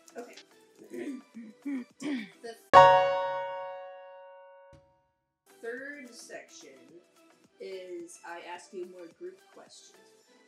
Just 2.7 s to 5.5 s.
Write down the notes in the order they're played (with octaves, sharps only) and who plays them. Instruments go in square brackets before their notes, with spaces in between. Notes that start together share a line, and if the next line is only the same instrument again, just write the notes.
[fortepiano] C#5 F#5 A#5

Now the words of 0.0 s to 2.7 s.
Okay. The